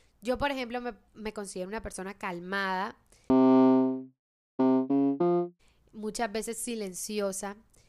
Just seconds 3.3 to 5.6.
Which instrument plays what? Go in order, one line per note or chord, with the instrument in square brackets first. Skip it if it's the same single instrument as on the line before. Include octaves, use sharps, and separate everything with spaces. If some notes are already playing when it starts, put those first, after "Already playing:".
Already playing: [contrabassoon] C3
C3
C#3
F3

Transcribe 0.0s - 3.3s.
Yo, por ejemplo, me, me considero una persona calmada,